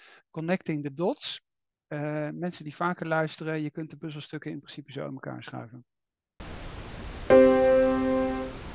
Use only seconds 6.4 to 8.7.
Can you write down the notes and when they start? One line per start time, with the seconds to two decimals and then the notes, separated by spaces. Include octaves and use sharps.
7.30 C4 G4